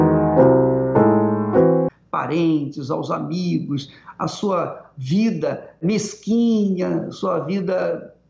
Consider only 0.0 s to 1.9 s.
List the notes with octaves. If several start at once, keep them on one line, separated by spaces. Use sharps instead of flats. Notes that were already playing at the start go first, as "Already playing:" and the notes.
Already playing: E2 D#3 G#3 D#4 F#4
C2 C3 F#3 C4
A2 G#3 D#4 A4 D#5
E3 C4 F#4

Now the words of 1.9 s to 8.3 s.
parentes, aos amigos, à sua vida mesquinha, sua vida,